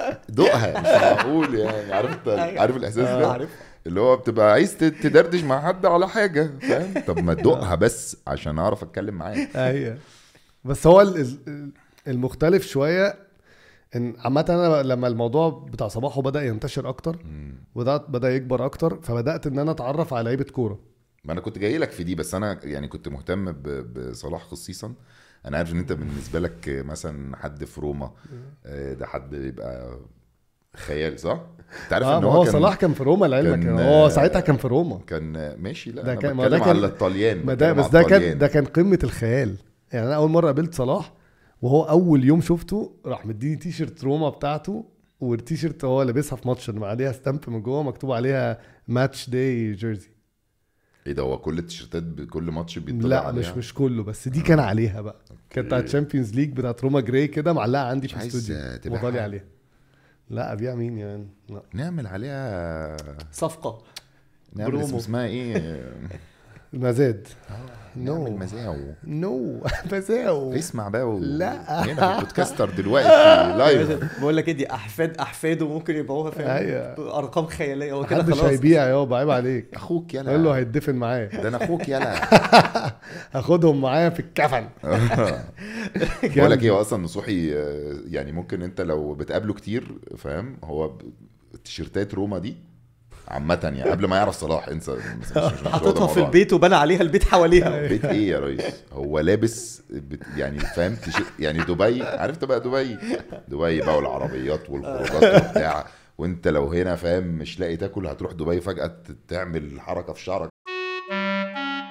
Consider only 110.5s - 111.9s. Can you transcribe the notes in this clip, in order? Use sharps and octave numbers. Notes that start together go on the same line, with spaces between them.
F#4
G3
C#4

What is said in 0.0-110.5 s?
دوقها مش معقول يعني. عارف أنت عارف الإحساس ده؟ عارف. اللي هو بتبقى عايز تدردش مع حد على حاجة فاهم؟ طب ما تدوقها بس عشان أعرف أتكلم معاك. أيوه. بس هو ال- ال- المختلف شوية إن عامة أنا لما الموضوع بتاع صباحه بدأ ينتشر أكتر بدات بدأ يكبر أكتر فبدأت إن أنا أتعرف على لعيبة كورة. ما أنا كنت جاي لك في دي بس أنا يعني كنت مهتم بصلاح خصيصا. أنا عارف إن أنت بالنسبة لك مثلا حد في روما آه، ده حد يبقى خيال صح؟ أنت عارف آه إن هو, هو كان صلاح كان في روما لعلمك. كان- هو ساعتها كان في روما. كان ماشي لا ده كان- بتكلم ده كان- على الطليان ما ده بس ده كان. ده كان قمة الخيال. يعني أنا أول مرة قابلت صلاح وهو أول يوم شفته راح مديني تي شيرت روما بتاعته والتيشيرت هو لابسها في ماتش اللي عليها stamp من جوه مكتوب عليها match day jersey إيه ده هو كل التيشيرتات بكل ماتش بيطلع لا عليها؟ مش مش كله بس دي كان عليها بقى. كانت بتاعت Champions League بتاعت روما gray كده معلقة عندي في الاستوديو؟ ومضى لي عليها. لا أبيع مين يعني لا. نعمل عليها صفقة. نعمل. اسمها إيه؟ مزاد. نعمل نو مزاو نو مزاو اسمع بقى و... لا. هنا في البودكاستر دلوقتي لايف بقول لك إيه دي احفاد أحفاده ممكن يبيعوها في أيوة. أرقام خيالية. هو كده خلاص. هيبيع. يابا عيب عليك. أخوك قول له يلا هيتدفن معايا. ده أنا أخوك يلا. هاخدهم معايا في الكفن. بقول لك إيه هو أصلا نصوحي آه، يعني ممكن أنت لو بتقابله كتير فاهم؟ هو تيشيرتات روما دي عامة يعني قبل ما يعرف صلاح انسى مش- حاططها في. البيت وبنى عليها البيت حواليها. بيت إيه يا ريس؟ هو لابس يعني فاهم يعني دبي عرفت بقى دبي؟ دبي بقى والعربيات والخروجات وبتاع. وانت لو هنا فاهم مش لاقي تاكل هتروح دبي فجأة ت- تعمل حركة في شعرك